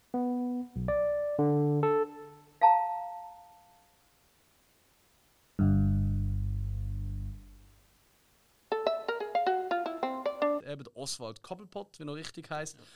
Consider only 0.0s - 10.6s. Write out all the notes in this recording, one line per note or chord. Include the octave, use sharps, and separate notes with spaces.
B3
B1
D5
D3
A4
F5 A5 A#5
G1 G2
A4
E5
A#4
G#4
F5
F#4
F4
E4
C4
D5
D4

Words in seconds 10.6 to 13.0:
Eben der Oswald Cobblepot, wie er richtig heißt.